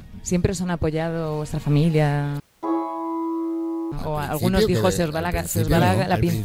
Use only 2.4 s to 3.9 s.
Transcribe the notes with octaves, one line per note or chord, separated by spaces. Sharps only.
E4 G#4 C#5